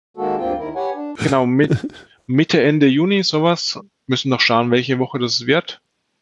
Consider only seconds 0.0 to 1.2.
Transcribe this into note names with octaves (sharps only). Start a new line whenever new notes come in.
D#3 G#3 A#3 F#4 A4
D2 G2 A#3 C4 F4 G5
D#2 D#3 E4 A#4
G4 B4 C#5 F#5 G#5
D4